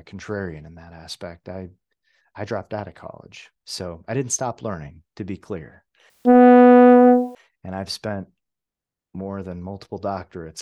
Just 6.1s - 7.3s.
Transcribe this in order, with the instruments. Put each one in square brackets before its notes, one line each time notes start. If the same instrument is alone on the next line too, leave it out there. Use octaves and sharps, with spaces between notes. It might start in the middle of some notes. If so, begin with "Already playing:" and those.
[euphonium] B3